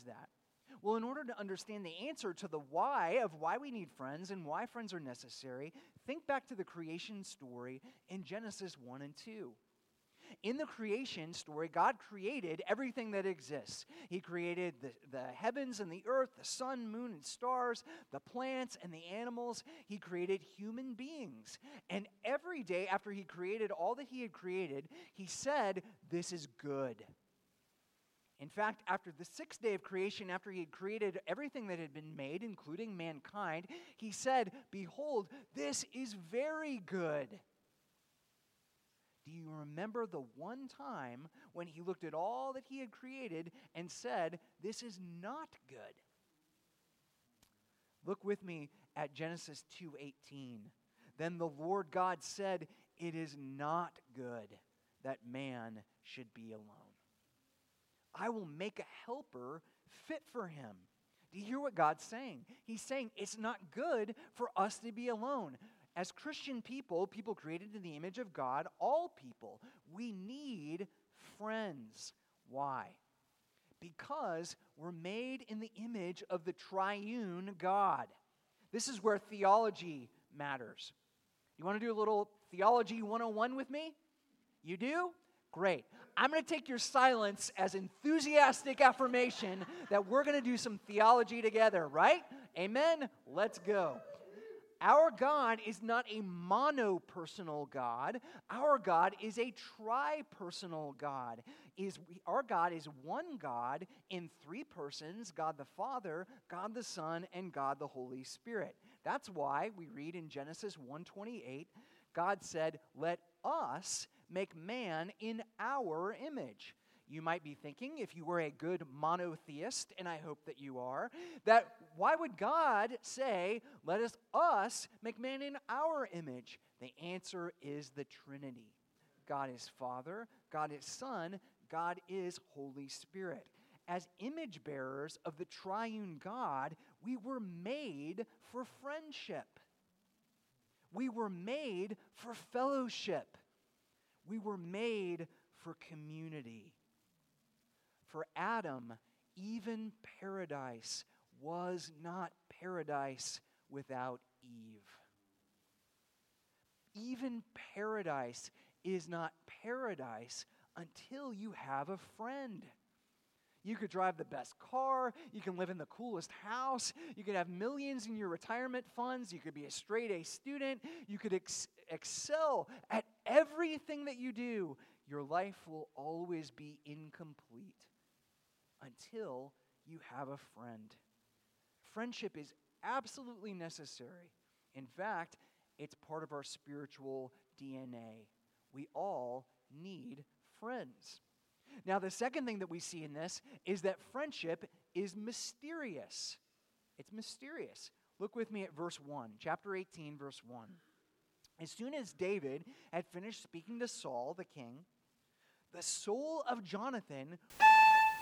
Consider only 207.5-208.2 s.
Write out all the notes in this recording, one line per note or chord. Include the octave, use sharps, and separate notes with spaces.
A5